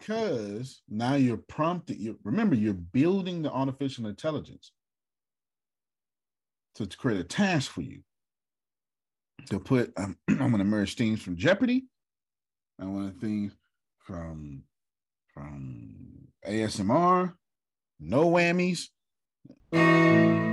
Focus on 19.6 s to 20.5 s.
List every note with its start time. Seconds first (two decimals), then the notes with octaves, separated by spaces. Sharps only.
19.72 E3 D#4 F#4
20.07 A2